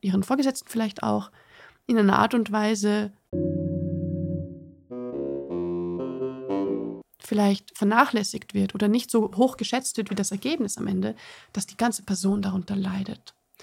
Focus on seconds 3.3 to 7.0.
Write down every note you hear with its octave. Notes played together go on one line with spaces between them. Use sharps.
F#2 D#3 F3 C#4
B2
C#2
F2
C3
C3
G2
A#1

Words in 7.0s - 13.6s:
vielleicht vernachlässigt wird oder nicht so hoch geschätzt wird wie das Ergebnis am Ende, dass die ganze Person darunter leidet.